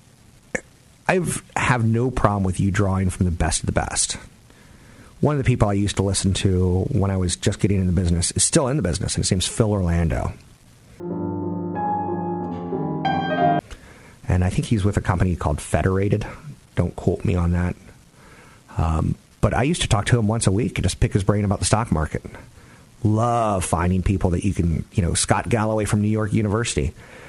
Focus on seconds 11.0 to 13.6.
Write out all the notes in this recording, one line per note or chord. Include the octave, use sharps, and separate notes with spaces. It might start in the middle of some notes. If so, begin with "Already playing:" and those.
Already playing: G2 F3
G2
F3
G2 G#5
F3
F2
D#3 G3
F2 G5
D#5
D#3 G3 F5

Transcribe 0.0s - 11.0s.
I have no problem with you drawing from the best of the best. One of the people I used to listen to when I was just getting in the business is still in the business, his name's Phil Orlando.